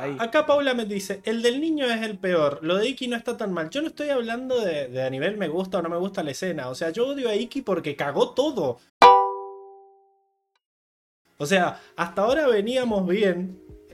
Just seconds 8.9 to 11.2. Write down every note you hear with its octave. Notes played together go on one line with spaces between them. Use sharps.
G4 B4